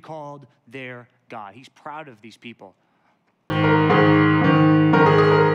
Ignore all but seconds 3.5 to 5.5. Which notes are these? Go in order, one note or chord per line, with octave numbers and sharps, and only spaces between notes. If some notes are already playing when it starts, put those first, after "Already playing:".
Already playing: G#2 D#3
A#4
G#2 D#3 G#4
G#2 D#3
G#2 D#3 A#4
G#4
G#4
A#4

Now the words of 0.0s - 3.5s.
called their God. He's proud of these people